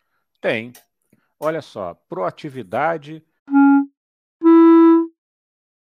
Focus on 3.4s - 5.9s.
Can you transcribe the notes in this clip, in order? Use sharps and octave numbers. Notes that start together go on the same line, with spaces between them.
C#4
E4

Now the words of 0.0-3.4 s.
Tem. Olha só, proatividade